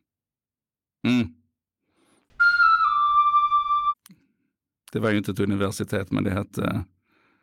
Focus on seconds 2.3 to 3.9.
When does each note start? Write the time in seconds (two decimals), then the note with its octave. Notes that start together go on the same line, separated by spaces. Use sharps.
2.39 F6
2.62 E6
2.79 E6
2.84 D6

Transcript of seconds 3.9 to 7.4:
Det var ju inte ett universitet men det hette, eh,